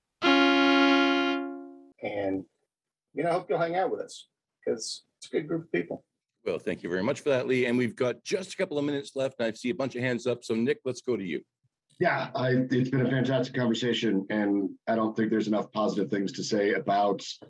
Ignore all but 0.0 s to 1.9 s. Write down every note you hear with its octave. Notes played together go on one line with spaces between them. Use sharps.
C#4 F4